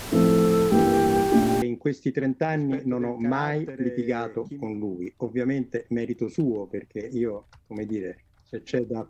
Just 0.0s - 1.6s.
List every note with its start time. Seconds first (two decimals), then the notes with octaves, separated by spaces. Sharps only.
0.12 A2 F3 C4 A4
0.71 G2 E3 G3 A#3 G4
1.32 A#2 A3 D4 F4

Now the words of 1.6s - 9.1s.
in questi 30 anni non ho mai litigato chi... con lui. Ovviamente merito suo, perché io, come dire, se c'è da